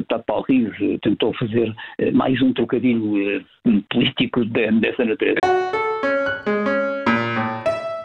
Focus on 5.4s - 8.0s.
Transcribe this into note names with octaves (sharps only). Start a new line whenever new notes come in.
F#4
A4
C#4
F#6
G#3
C#4
A#2
A2
E5